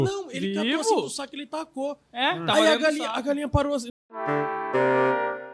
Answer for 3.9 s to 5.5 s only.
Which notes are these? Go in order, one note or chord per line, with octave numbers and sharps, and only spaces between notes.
A3 E4 G4
D3
C3 A#3 D4 G4 A#4 D5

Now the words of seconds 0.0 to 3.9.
Não, ele Vivo? catou assim do saco, ele tacou. É, Aí a galinha, a galinha parou assim.